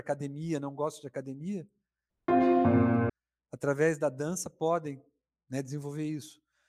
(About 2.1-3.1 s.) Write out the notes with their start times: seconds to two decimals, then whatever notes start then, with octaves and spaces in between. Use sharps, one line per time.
2.28 C4 F4
2.64 A#2